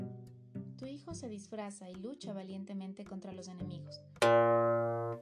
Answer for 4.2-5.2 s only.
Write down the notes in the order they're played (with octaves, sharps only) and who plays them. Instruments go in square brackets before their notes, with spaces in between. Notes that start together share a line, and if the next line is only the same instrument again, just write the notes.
[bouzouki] A#2